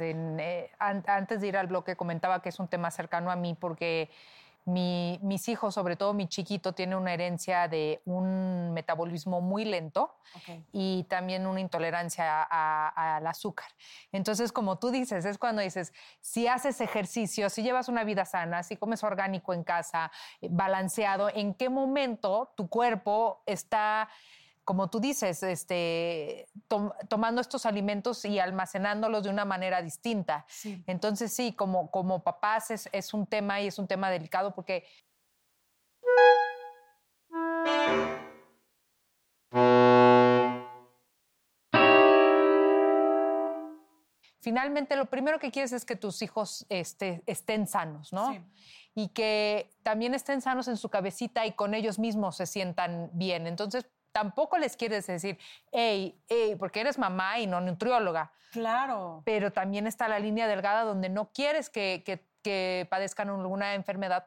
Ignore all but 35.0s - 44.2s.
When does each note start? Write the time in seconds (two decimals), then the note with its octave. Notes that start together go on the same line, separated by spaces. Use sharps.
36.06 B4
36.17 G#5
37.33 E4
37.66 D4
37.85 D#2 A2 C3
39.54 B2
41.74 D#4 E4 G4 C#5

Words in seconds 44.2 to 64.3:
finalmente lo primero que quieres es que tus hijos este, estén sanos, ¿no? Sí. Y que también estén sanos en su cabecita y con ellos mismos se sientan bien. Entonces, tampoco les quieres decir, hey, hey, porque eres mamá y no nutrióloga Claro. pero también está la línea delgada donde no quieres que, que- que padezcan alguna enfermedad